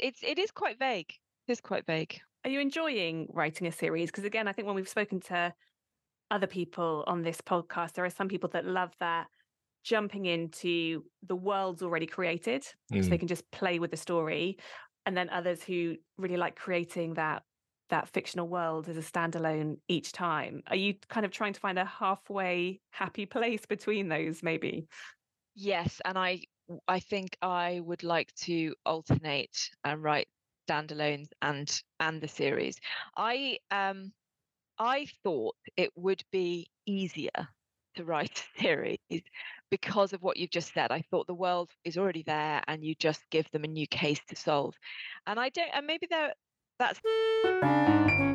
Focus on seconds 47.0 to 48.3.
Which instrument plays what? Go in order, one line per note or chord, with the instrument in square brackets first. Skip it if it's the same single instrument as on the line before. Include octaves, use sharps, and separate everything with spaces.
[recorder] A4
[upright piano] F#4
[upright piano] C#3 [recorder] D4
[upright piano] G#2
G1 D7
[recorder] C#4